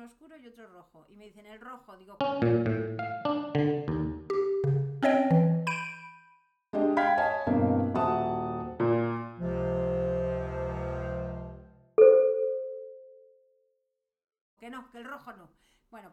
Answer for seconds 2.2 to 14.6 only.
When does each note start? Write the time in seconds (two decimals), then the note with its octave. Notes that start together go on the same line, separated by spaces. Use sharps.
2.21 C#4
2.42 A#2
2.66 A2
2.99 F5
3.25 D4
3.55 D3
3.88 D#2
4.30 G4
4.64 C#3
5.03 C4 C#4 C#5 D#5 G5
5.31 E3
5.67 B5 G6 D7 D#7
6.73 G#3 D4 G4 D#5
6.97 F5 G5 B5 F6 G#6 B6
7.18 C#5 D#5 G#5 A5
7.47 E2 G2 B2 A#3 C4
7.95 D#1 F#4 E5 F#5 A5 D#6
8.80 A#2
9.39 C#2 C3 F3
11.98 A4 C5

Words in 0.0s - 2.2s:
oscuro y otro rojo. Y me dicen el rojo, digo